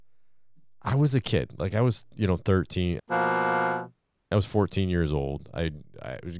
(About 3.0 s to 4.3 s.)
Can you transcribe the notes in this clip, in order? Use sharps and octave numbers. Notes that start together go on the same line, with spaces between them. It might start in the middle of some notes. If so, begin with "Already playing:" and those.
B2 F3 A#3